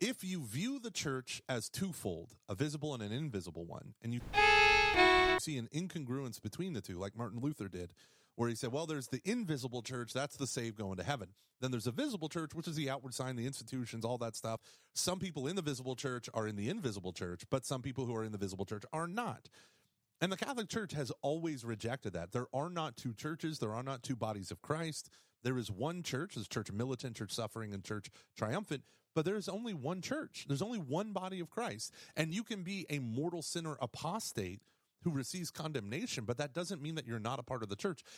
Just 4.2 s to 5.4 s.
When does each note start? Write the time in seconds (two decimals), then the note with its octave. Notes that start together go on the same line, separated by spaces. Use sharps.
4.34 G#4 A4
4.95 E4 F#4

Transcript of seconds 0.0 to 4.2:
If you view the church as twofold, a visible and an invisible one, and you